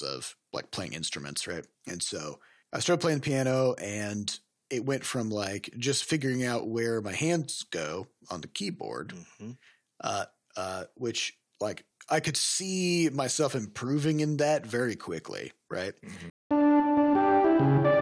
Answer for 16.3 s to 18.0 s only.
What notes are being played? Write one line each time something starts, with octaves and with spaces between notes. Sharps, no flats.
D4
D4
G4
E4
C#3
D5